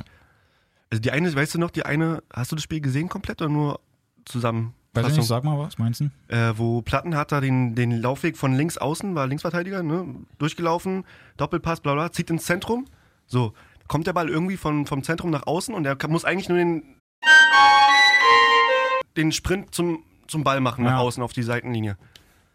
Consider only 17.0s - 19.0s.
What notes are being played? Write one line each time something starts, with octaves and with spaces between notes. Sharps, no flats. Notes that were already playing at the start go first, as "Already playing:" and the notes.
A#5 G6
G#5 C#6
B6
A#4 C6
C5